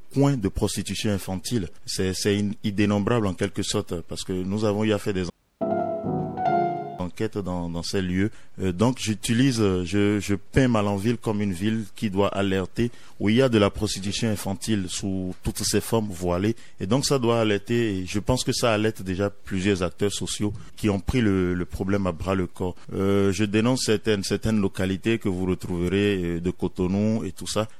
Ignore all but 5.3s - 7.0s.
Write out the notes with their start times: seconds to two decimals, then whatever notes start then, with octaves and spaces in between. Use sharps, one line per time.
5.61 G#2 F3 G#3 B3 D4 E5
5.71 F5
5.79 E5
6.03 C2 C3 D#3 F#3 B3
6.37 F#5
6.45 D3 F3 G#3 F5